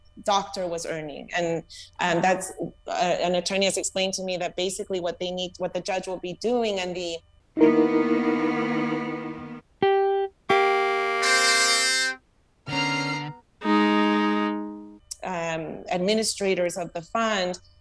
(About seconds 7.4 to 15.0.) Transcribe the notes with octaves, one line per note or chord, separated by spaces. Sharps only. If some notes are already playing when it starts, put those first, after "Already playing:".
D#3 A#3 B3 D#4 E4 A#4
G4
A#3 G4
C4 C5
D3 B3 C#4 A#4 A#5 F6 C7
G#3 D#4